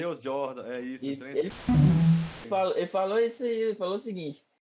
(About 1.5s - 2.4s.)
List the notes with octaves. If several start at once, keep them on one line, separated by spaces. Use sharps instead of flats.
B3
D#3
D3
F#3
E3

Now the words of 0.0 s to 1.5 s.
Matheus Jordan, é isso. Isso, ele, assim.